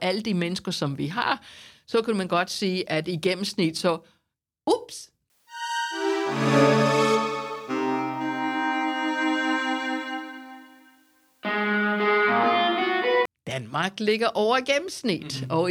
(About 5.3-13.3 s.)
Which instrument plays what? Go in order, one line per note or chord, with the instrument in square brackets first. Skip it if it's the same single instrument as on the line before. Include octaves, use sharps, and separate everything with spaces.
[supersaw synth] A#5 F#6 G6
E4 G4
C#3 A3 D4 C#5 D#6
A4 C#6 D#6
[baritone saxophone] C3 [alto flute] D#4
[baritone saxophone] C4
[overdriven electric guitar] G#3
G#3
A#2
F4
F#4
B4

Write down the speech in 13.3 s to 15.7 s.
Danmark ligger over gennemsnit. Mm. Og